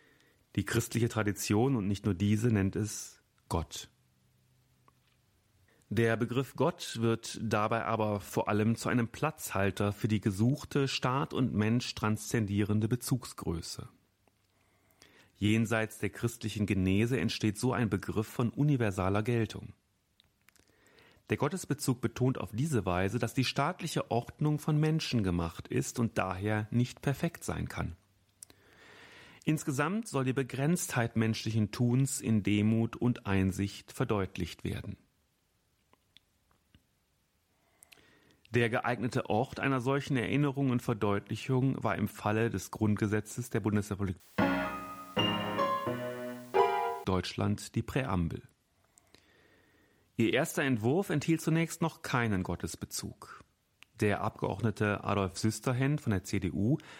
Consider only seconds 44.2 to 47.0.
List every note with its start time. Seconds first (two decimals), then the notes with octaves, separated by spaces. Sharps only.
44.38 B1 C#4
44.65 D#6
45.17 A#1 G#2 F7
45.58 C#5 C6
45.86 B2
46.54 G4 G#4 A#4 F5 B5